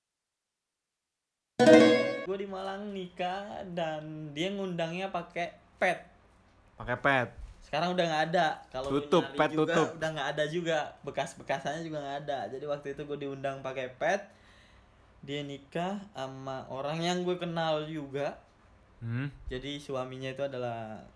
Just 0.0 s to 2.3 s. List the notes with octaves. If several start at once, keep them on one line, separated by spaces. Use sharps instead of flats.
B3
D#4
C5
C#5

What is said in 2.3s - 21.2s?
gua di Malang nikah dan dia ngundangnya pakai pet. Pakai pet. sekarang udah nggak ada. Kalau Tutup, pet juga, tutup. udah nggak ada juga. Bekas-bekasannya juga nggak ada. Jadi waktu itu gue diundang pakai pet. Dia nikah sama orang yang gue kenal juga. Hmm. jadi suaminya itu adalah